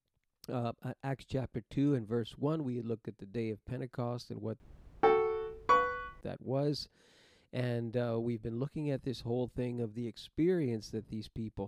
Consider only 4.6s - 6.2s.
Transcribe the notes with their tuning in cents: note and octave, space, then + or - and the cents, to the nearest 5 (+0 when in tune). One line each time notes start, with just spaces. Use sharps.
F#4 +0 A4 +0 G5 +0
B4 +0 C#6 +25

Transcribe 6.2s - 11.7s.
that was. And uh, we've been looking at this whole thing of the experience that these people